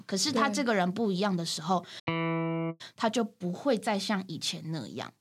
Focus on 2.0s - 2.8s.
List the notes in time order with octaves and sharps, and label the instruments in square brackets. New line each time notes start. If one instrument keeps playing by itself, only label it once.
[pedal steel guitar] E3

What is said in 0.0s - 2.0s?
可是她这个人不一样的时候，